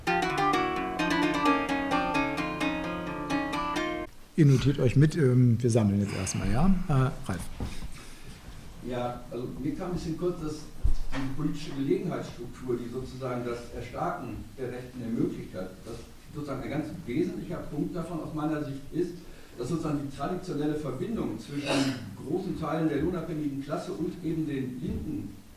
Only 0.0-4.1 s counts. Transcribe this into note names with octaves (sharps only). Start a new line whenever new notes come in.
F3 F4 G4
E4 F#4
D3
F4 G4
A#3 E4 F#4
F#2
F3 D#4 F4
D4 E4
D3 D#4 F4
D4 E4
A#3 C#4 D#4
F#2 C#4 D#4
F3 C4 D4
D3 C#4 D#4
F2 D#4 F4
F2 C#4 D#4
F3
D3
F2 C#4 D#4
F2 D4 E4
A#3 D#4 F4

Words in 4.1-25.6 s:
ihr notiert euch mit, ähm, wir sammeln jetzt erstmal, ja? Äh, Ralf. Ja, also mir kam ein bisschen kurz, dass die politische Gelegenheitsstruktur, die sozusagen das Erstarken der Rechten ermöglicht hat, dass sozusagen ein ganz wesentlicher Punkt davon aus meiner Sicht ist, dass sozusagen die traditionelle Verbindung zwischen großen Teilen der lohnabhängigen Klasse und eben den linken